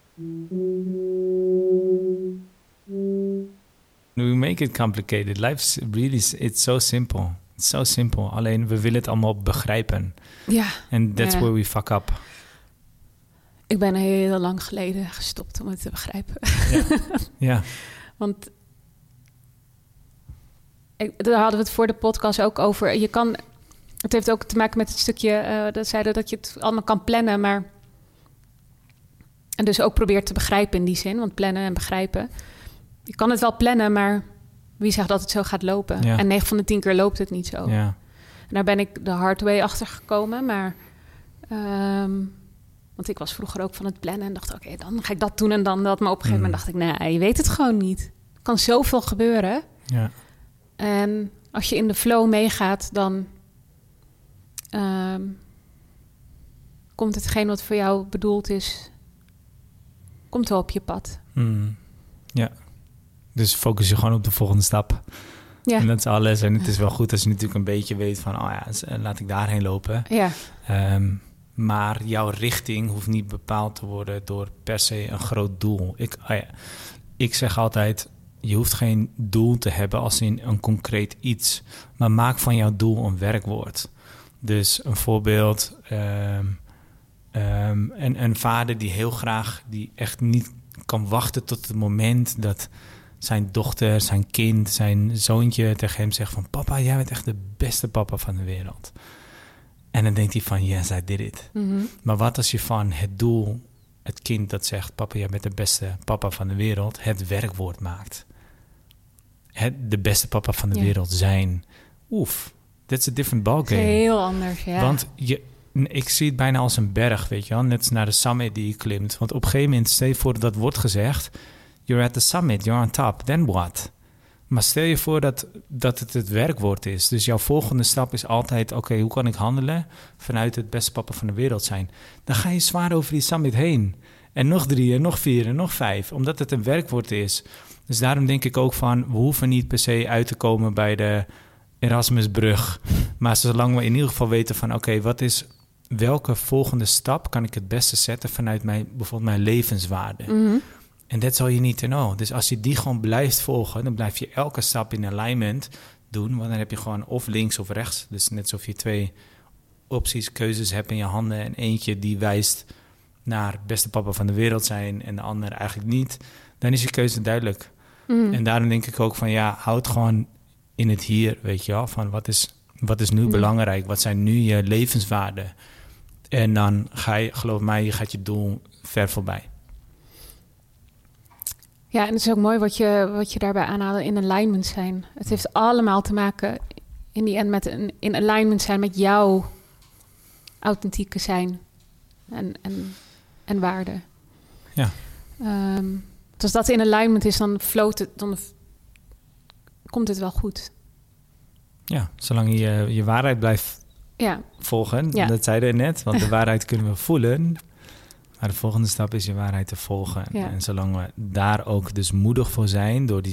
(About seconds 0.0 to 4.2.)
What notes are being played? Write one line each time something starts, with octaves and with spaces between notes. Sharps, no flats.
E3
F#3
F#3
G3